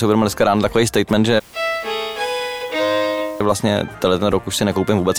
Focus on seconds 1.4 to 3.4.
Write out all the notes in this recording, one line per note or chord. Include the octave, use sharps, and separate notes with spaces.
E5
A3 G#4
B4 G#5
D#4 C5